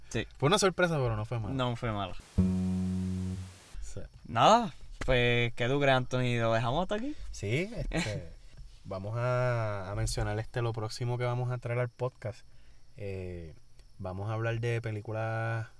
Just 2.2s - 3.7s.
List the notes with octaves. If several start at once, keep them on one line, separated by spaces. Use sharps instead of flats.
F#2 F#3